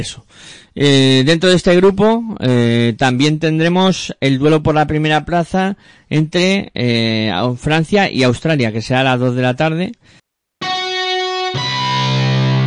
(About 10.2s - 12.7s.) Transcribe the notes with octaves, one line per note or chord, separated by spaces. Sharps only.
F#4 F#5
C2 B5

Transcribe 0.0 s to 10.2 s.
eso. Eh, dentro de este grupo eh, también tendremos el duelo por la primera plaza entre eh, Francia y Australia, que será a las 2 de la tarde.